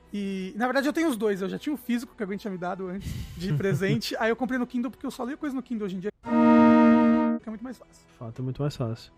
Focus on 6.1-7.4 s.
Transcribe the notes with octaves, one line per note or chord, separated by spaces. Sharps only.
A#3 D#4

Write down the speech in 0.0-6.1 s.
E na verdade eu tenho os dois. Eu já tinha o físico, que alguém tinha me dado antes de presente. aí eu comprei no Kindle porque eu só leio coisa no Kindle hoje em dia,